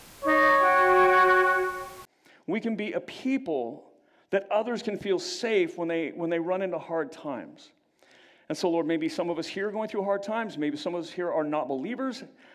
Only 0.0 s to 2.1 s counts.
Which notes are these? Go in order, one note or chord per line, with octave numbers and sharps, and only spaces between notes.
D#4 C#5
F#4 G5